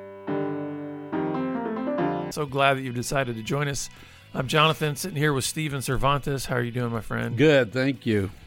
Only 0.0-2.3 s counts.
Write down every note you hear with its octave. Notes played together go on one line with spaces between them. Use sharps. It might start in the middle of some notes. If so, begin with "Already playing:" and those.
Already playing: G2
G2 D3 D#3 G3
F2 C3 D#3 G3
C4
A#3
A3
C4
D4
F2 D3 G3 D4 F4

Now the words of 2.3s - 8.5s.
So glad that you've decided to join us. I'm Jonathan, sitting here with Steven Cervantes. How are you doing, my friend? Good, thank you.